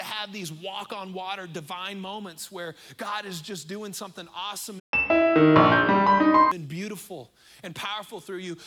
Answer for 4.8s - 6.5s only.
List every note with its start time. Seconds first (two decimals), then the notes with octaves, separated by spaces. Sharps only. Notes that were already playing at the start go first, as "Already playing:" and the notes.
4.93 E7
5.10 E4
5.36 D#3
5.56 A#1
5.72 G6
5.89 G3
6.06 B5
6.20 D#4
6.34 C6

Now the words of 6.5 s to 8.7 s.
and beautiful and powerful through you.